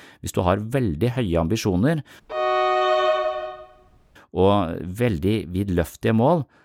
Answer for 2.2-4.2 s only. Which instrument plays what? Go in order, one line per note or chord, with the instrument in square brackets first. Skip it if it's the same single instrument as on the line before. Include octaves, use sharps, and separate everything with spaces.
[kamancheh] F#4 D#5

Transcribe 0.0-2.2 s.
hvis du har veldig høye ambisjoner